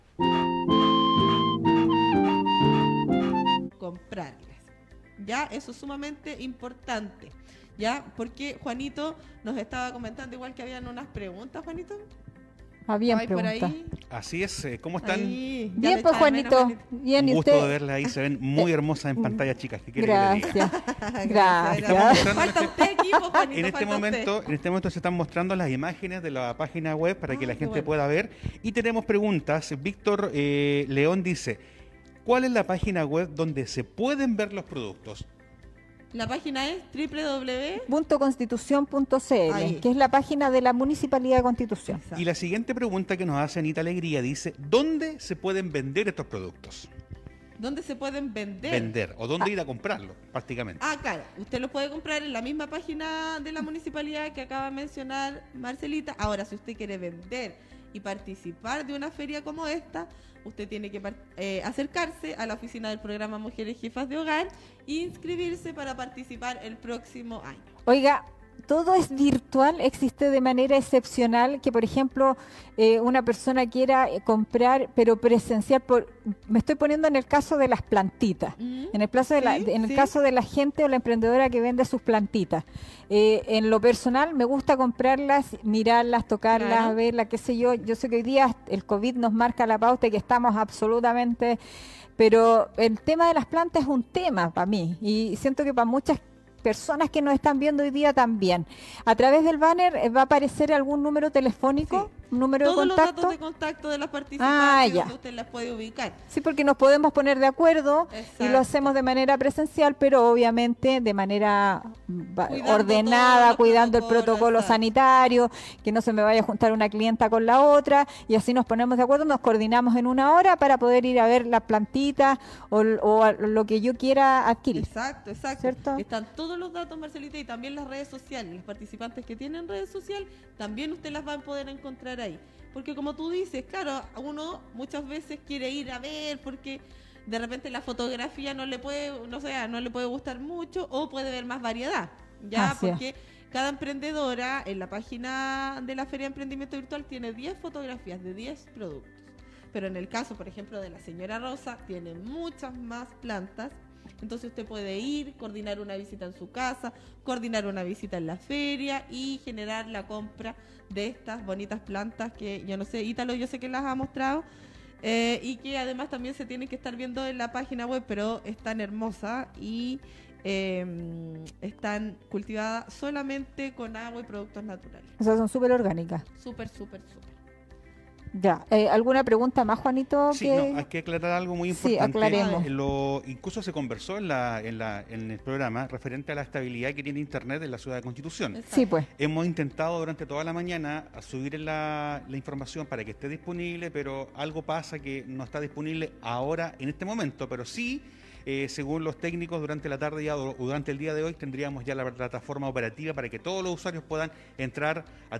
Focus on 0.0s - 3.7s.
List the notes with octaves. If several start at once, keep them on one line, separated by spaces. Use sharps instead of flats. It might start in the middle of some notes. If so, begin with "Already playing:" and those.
F3 C4 G4 A#5
E3 A3 C4 E4 C6
A2 E3 A#3 E4 G4
A2 E3 A#3 E4 A#5
C6
A#5
G3 D4 G4 G5
A#5
A#5
D3 A3 E4 G4
G3 C4 F4 F5
A5
A#5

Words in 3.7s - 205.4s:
comprarles. Ya, eso es sumamente importante. Ya, porque Juanito nos estaba comentando igual que habían unas preguntas, Juanito. Había preguntas. Así es, eh, ¿cómo están? Bien, pues Juanito. Bien, Un gusto de verlas ahí, se ven muy hermosas en pantalla, chicas. ¿Qué Gracias. Gracias. En este momento, en este momento se están mostrando las imágenes de la página web para que la ah, gente pueda ver. Y tenemos preguntas. Víctor eh, León dice, ¿cuál es la página web donde se pueden ver los productos? La página es www.constitución.cl, que es la página de la Municipalidad de Constitución. Y la siguiente pregunta que nos hace Anita Alegría dice, ¿dónde se pueden vender estos productos? ¿Dónde se pueden vender? Vender, o dónde ah. ir a comprarlo, prácticamente. Ah, claro, usted lo puede comprar en la misma página de la municipalidad que acaba de mencionar Marcelita. Ahora, si usted quiere vender y participar de una feria como esta, usted tiene que eh, acercarse a la oficina del programa Mujeres Jefas de Hogar e inscribirse para participar el próximo año. Oiga, todo es virtual, existe de manera excepcional que, por ejemplo, eh, una persona quiera eh, comprar, pero presencial, por, me estoy poniendo en el caso de las plantitas, mm. en el, caso de la, en el caso de la gente o la emprendedora que vende sus plantitas. Eh, en lo personal, me gusta comprarlas, mirarlas, tocarlas, verlas, qué sé yo. Yo sé que hoy día el COVID nos marca la pauta y que estamos absolutamente pero el tema de las plantas es un tema para mí y siento que para muchas personas que nos están viendo hoy día también. A través del banner eh, va a aparecer algún número telefónico número Todos de contacto. los datos de contacto de las participantes ah, usted las puede ubicar. Sí, porque nos podemos poner de acuerdo y lo hacemos de manera presencial, pero obviamente de manera ordenada, cuidando el protocolo sanitario, que no se me vaya a juntar una clienta con la otra y así nos ponemos de acuerdo, nos coordinamos en una hora para poder ir a ver las plantitas o, lo que yo quiera adquirir. Exacto, exacto. Están todos los datos, Marcelita, y también las redes sociales. Los participantes que tienen redes sociales, también usted las va a poder encontrar ahí. Porque como tú dices, claro, uno muchas veces quiere ir a ver porque de repente la fotografía no le puede, no sé, no le puede gustar mucho o puede ver más variedad. Ya, porque cada emprendedora en la página de la Feria de Emprendimiento Virtual tiene 10 fotografías de 10 productos. Pero en el caso, por ejemplo, de la señora Rosa, tiene muchas más plantas entonces usted puede ir, coordinar una visita en su casa, coordinar una visita en la feria y generar la compra de estas bonitas plantas que yo no sé, Ítalo yo sé que las ha mostrado. Eh, y que además también se tienen que estar viendo en la página web, pero están hermosas y em, están cultivadas solamente con agua y productos naturales. O sea, son súper orgánicas. Súper, súper, súper. Ya, eh, ¿alguna pregunta más, Juanito? Sí, no, hay que aclarar algo muy importante. Sí, aclaremos. Lo, incluso se conversó en, la, en, la, en el programa referente a la estabilidad que tiene Internet en la ciudad de Constitución. Sí, pues. Hemos intentado durante toda la mañana subir la, la información para que esté disponible, pero algo pasa que no está disponible ahora, en este momento, pero sí eh, según los técnicos, durante la tarde ya, o durante el día de hoy tendríamos ya la plataforma operativa para que todos los usuarios puedan entrar a